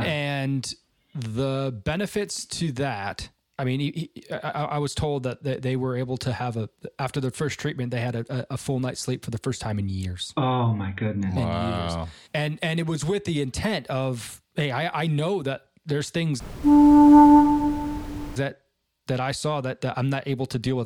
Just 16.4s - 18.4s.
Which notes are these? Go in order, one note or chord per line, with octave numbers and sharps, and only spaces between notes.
D4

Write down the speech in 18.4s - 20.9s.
that that I saw that, that I'm not able to deal with.